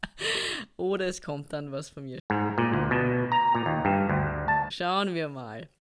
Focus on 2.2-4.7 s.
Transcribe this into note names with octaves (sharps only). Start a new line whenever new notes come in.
G#2
A#2
D2
B2
A#5
A#2
D#2
G2
D2
A5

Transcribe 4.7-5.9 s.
Schauen wir mal.